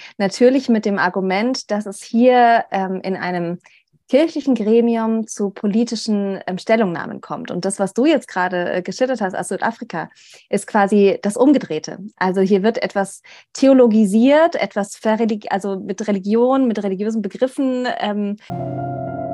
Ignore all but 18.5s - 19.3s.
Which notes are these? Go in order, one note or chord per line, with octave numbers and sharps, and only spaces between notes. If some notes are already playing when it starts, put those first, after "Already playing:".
Already playing: C3 F3 F5 F#5
E5
F5
E5
F5
E5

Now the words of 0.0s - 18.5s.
natürlich mit dem Argument, dass es hier ähm, in einem kirchlichen Gremium zu politischen ähm, Stellungnahmen kommt. Und das, was du jetzt gerade äh, geschildert hast aus Südafrika, ist quasi das Umgedrehte. Also hier wird etwas theologisiert, etwas also mit Religion, mit religiösen Begriffen ähm,